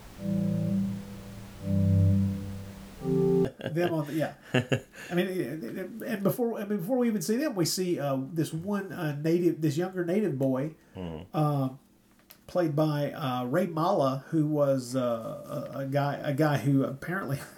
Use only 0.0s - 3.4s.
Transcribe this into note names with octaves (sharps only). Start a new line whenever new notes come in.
A2 E3 G3
G2 E3 G3
D3 F3 C4 G4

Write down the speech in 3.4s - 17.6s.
them on the yeah. I mean, it- it- and before and before we even see them, we see uh, this one uh, native, this younger native boy, uh, played by uh, Ray Mala, who was uh, a, a guy a guy who apparently